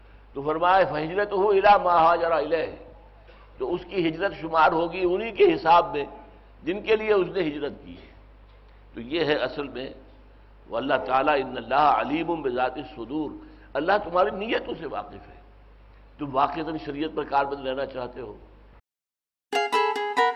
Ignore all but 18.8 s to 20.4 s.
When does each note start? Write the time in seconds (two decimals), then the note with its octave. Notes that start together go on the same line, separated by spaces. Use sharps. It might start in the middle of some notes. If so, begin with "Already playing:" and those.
19.53 G#4 F5
19.72 G#4 A4 B5
19.96 G#4
20.17 A#4 F#5 B5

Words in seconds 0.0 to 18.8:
تو فرمائے فہجرت ہو الا مہاجر الہ تو اس کی ہجرت شمار ہوگی انہی کے حساب میں، جن کے لیے اس نے ہجرت کی ہے۔ تو یہ ہے اصل میں وہ اللہ تعالیٰ ان اللہ علیم بذات صدور اللہ تمہاری نیتوں سے واقف ہے۔ تم واقع شریعت پر کاربند رہنا چاہتے ہو۔